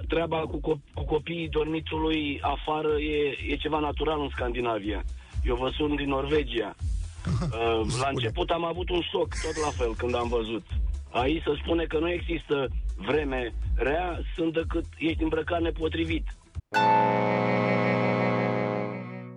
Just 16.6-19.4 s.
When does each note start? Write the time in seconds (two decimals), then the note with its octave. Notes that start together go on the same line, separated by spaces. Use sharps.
16.74 G#2 B2 F#3 A5 F#6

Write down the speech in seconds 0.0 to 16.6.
treaba cu, co- cu copiii dormitului afară e, e ceva natural în Scandinavia. Eu vă sunt din Norvegia. Uh, la început am avut un șoc, tot la fel, când am văzut. Aici se spune că nu există vreme rea, sunt decât ești îmbrăcat nepotrivit.